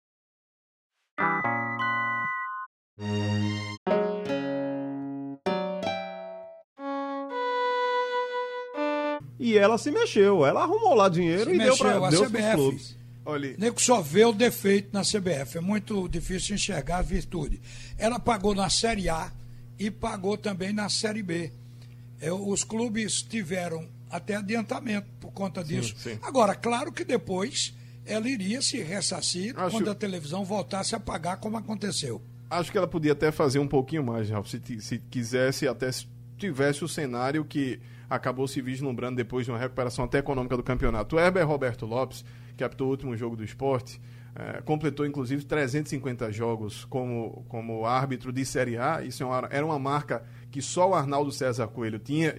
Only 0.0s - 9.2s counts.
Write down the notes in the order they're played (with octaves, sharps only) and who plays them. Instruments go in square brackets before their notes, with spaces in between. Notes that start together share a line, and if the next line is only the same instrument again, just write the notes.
[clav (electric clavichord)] E3 G3 D4 [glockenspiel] D#6 [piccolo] B6
[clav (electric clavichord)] A#2 C#4
[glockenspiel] C6 F#6 [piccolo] B6
[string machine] G#2 A#5
C6
[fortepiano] F#3 G#3
[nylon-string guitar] C#3 C#4
[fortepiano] F#3 [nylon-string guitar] D5
[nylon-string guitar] E5 G5
[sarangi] C#4
B4
D4